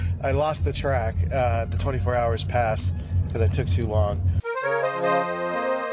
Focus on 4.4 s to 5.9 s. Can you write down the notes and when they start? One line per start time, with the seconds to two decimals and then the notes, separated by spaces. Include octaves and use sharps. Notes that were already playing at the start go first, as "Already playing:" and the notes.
4.44 A#4
4.55 C5
4.63 C#3 A#4 C#5
4.83 C5 D#5
4.93 F3
5.02 C5 D#5
5.23 F2
5.53 A#3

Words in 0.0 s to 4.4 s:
I lost the track. Uh, the 24 hours passed because I took too long.